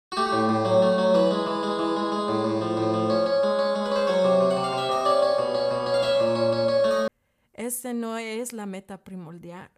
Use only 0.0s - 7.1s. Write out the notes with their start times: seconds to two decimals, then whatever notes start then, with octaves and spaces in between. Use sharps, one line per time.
0.12 F#4
0.17 A3 G4
0.33 A2
0.49 A2
0.65 F#3
0.82 A3
0.98 F#3
1.14 E3 B4
1.31 G#3
1.46 E3
1.63 G#3
1.79 E3
1.97 G#3
2.12 G#3
2.28 A2
2.44 A2
2.61 F3
2.77 A2
2.94 F3
3.10 C#4
3.26 C#4
3.43 G#3
3.59 C#4
3.75 G#3
3.85 B4
3.92 C#4 C5
4.07 F#3 C#5
4.24 C3
4.41 C3
4.51 F#5
4.57 C3
4.64 F5
4.73 C3
4.78 E5
4.89 C3 D#5
5.05 C#4 D5
5.22 C#4
5.38 B2
5.55 C#4
5.71 B2
5.86 C#4
5.94 F5
6.03 C#4 E5
6.20 A#2
6.35 C#4
6.53 C#4
6.68 C#4
6.84 A3
6.91 D#5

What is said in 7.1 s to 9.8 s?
ese no es la meta primordial.